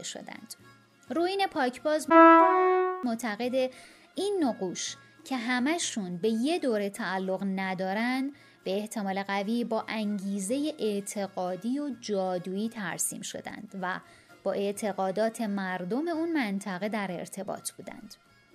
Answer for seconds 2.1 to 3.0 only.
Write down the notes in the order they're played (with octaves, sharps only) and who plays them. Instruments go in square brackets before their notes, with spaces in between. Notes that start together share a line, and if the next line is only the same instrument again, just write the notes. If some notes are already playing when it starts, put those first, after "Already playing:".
Already playing: [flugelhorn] E4
F#4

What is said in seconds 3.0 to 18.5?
معتقد این نقوش که همشون به یه دوره تعلق ندارن به احتمال قوی با انگیزه اعتقادی و جادویی ترسیم شدند و با اعتقادات مردم اون منطقه در ارتباط بودند.